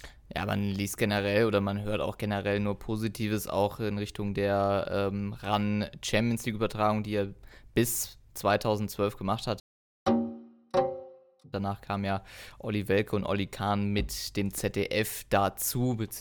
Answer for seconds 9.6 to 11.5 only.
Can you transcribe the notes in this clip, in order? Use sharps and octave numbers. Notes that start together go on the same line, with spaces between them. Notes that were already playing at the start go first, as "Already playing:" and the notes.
A#2 F#3 A#3 D#4 G4
F#3 C4 G4